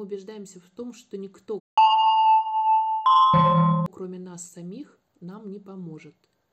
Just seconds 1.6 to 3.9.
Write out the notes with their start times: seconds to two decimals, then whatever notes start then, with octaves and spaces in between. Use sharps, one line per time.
1.77 A5
3.06 C6
3.34 E3